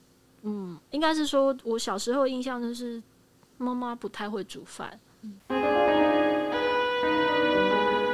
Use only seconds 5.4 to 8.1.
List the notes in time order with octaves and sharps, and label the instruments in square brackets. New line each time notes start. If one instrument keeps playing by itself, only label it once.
[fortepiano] C4 [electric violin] G#4
[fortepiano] D4
F4
D#4
D4
[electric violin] B4
[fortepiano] D#4
D#4
D4
B3
G3
G#3
B3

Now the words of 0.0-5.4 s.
嗯，应该是说我小时候印象就是妈妈不太会煮饭。